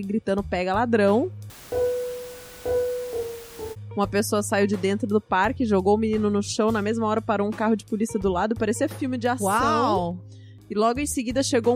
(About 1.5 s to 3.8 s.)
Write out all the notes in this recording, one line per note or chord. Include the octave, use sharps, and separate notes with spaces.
B4
B4
A#4
A4